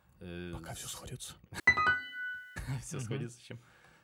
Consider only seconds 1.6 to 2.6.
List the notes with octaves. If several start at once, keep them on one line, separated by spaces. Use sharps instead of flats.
B6
D#6
F#6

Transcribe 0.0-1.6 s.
Э, Пока все сходится.